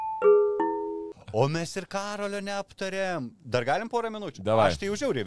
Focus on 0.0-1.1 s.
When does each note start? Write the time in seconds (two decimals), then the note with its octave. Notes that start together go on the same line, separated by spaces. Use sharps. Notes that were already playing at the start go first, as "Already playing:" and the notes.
Already playing: A5
0.22 G#4 B4
0.60 E4